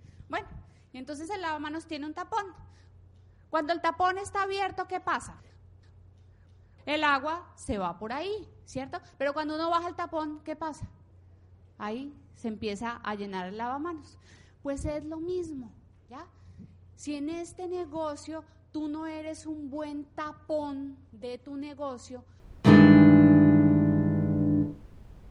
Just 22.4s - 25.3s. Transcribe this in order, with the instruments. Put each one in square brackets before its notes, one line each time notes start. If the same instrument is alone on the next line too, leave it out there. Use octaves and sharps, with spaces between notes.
[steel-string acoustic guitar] G2 D#3 E3 G#3 D4